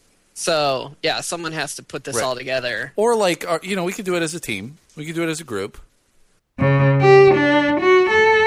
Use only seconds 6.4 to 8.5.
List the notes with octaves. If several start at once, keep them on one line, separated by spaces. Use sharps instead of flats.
C#3
G4
D4
F#4
A4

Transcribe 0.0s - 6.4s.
So yeah, someone has to put this Right. all together. Or like, uh, you know, we could do it as a team. We could do it as a group,